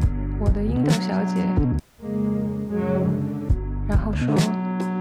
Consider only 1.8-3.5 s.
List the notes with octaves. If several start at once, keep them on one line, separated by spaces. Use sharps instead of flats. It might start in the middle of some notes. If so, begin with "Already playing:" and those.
F2 C#3 G#3 A#3
F#2 C#3 F#3 G#3
D3